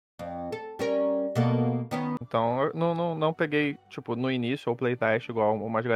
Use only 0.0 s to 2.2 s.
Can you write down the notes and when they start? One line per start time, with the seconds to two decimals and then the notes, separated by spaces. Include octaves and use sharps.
0.19 F2
0.52 A4
0.79 G3 C#4 A#4
1.35 B2 A#3 A4
1.91 D#3 B3 C#4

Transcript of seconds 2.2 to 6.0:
Então não, não, não peguei, tipo, no início ou playtest igual uma,